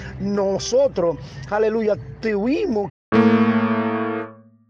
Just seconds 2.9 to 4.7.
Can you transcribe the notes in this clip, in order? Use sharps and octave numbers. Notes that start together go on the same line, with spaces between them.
A2 A3 A#3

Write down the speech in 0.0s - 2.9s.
Nosotros, aleluya, tuvimos